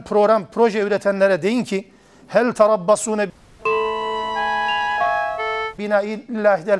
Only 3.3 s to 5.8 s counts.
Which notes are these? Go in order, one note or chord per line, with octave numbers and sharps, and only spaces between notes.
A3 A4 B5 C6 E7
G#5
F7
E5 F5 C#6
A4